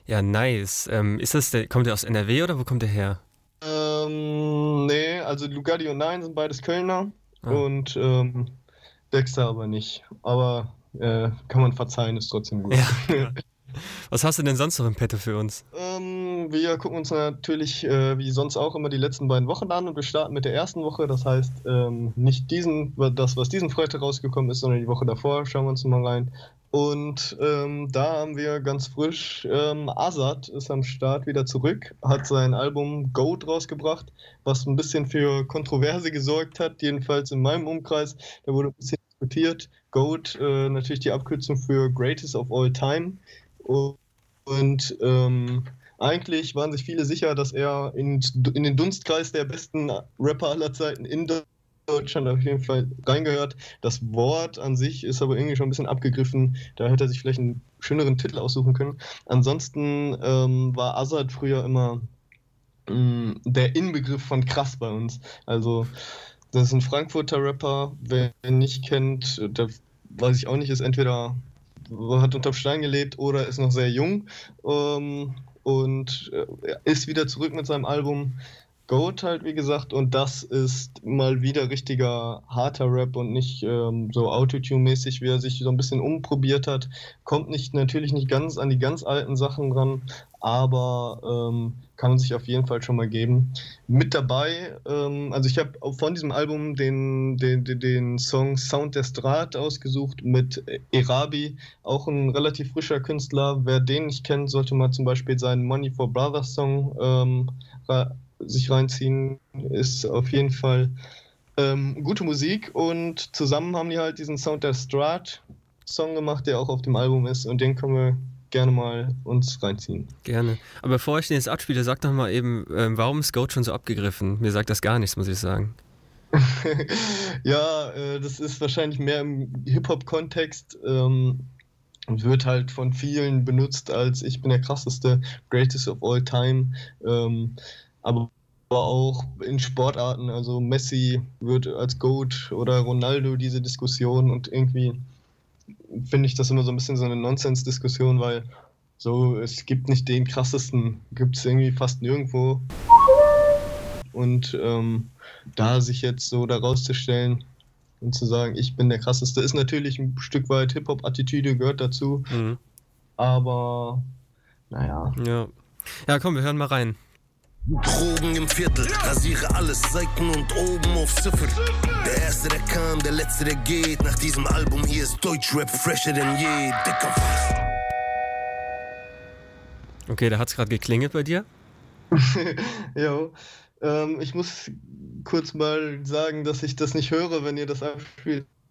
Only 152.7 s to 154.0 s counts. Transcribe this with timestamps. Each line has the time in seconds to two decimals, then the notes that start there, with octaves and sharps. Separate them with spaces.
152.90 A#5
152.98 C#6
153.07 C5
153.16 D5